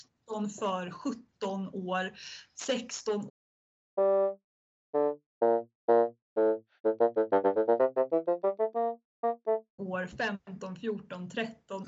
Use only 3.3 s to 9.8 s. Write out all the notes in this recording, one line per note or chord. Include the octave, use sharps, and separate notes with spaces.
G3
D3
A#2
A#2
A2
A2
A#2
A2
G2
G2
A2
A#2
C3
C3
E3
F3
G3
A3
A#3
A#3
A3